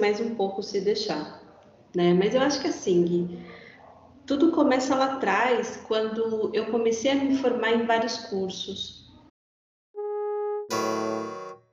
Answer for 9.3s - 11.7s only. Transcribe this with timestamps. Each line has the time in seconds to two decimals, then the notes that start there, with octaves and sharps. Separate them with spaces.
9.97 G#4
10.71 A2 D#3 F#3 B4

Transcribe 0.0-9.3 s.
mais um pouco se deixar. Né? Mas eu acho que assim, Gui, tudo começa lá atrás, quando eu comecei a me formar em vários cursos